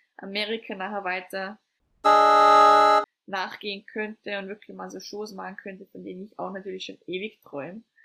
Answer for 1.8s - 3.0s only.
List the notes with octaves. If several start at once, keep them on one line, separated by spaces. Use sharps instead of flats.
D4 G#4 D#5 E6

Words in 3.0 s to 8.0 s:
nachgehen könnte und wirklich mal so Shows machen könnte, von denen ich auch natürlich schon ewig träume.